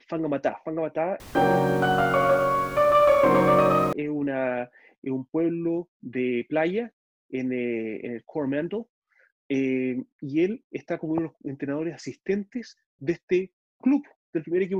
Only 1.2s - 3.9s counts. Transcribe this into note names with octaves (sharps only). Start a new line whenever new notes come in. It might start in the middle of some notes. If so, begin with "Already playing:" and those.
C#3 F#3 A#3 D4 G5 G6
F#5 F#6
F5 F6
C#5 C#6
C#5 C#6
D5 D6
D5 D6
C#5 C#6
C#3 F#3 A#3 D#4 C5 C6
C#5 C#6
D5 D6
D#5 D#6
D#5 D#6